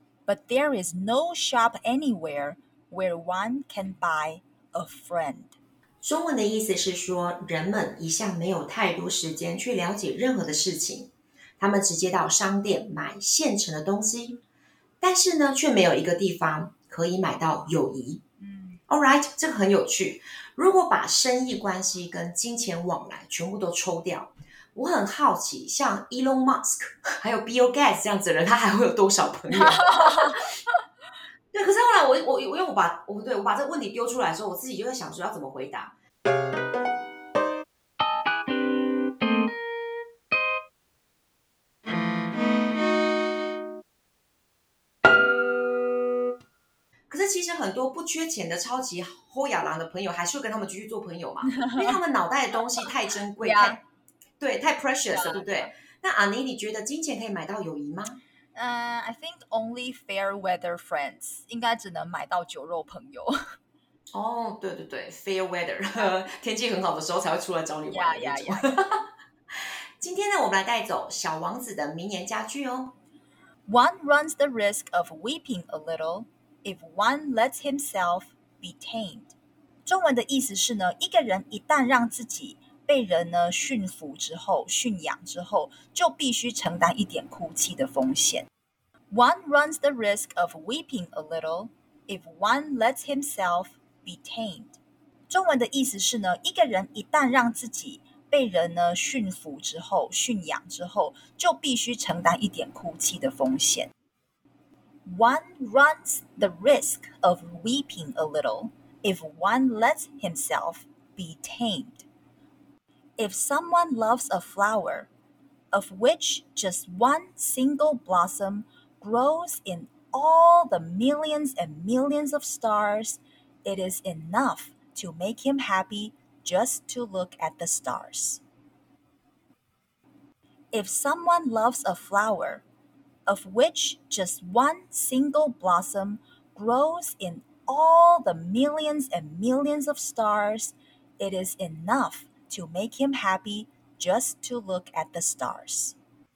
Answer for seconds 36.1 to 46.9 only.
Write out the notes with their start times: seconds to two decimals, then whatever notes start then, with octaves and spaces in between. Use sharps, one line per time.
36.25 C3 G#4 C#5 F5
36.53 D#4 B4
36.74 B3
36.85 F#5
37.35 D#4 C5 D5
38.00 D#5 G#5 A5 D#6 E6
38.26 E4 G#4 G#5 D6 F#6
38.48 C4 D4 G4 B4
39.21 A3 A#3 C4 C5 D#5
39.48 A#4
40.32 C5 D#5
41.85 E3 F3 A3
42.35 A3 B3 D#4
42.76 D#4 F#4
45.05 B3 G4 E5 F6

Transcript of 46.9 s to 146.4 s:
可是其实很多不缺钱的超级好野人的朋友，还是会跟他们继续做朋友嘛？因为他们脑袋的东西太珍贵， 太 对，太 precious 了，对不对？那阿妮，你觉得金钱可以买到友谊吗？嗯、uh,，I think only fair weather friends 应该只能买到酒肉朋友。哦、oh,，对对对，fair weather 天气很好的时候才会出来找你玩呀呀。今天呢，我们来带走小王子的名言佳句哦。One runs the risk of weeping a little. If one lets himself be tamed，中文的意思是呢，一个人一旦让自己被人呢驯服之后、驯养之后，就必须承担一点哭泣的风险。One runs the risk of weeping a little if one lets himself be tamed。中文的意思是呢，一个人一旦让自己被人呢驯服之后、驯养之后，就必须承担一点哭泣的风险。One runs the risk of weeping a little if one lets himself be tamed. If someone loves a flower, of which just one single blossom grows in all the millions and millions of stars, it is enough to make him happy just to look at the stars. If someone loves a flower, of which just one single blossom grows in all the millions and millions of stars, it is enough to make him happy just to look at the stars.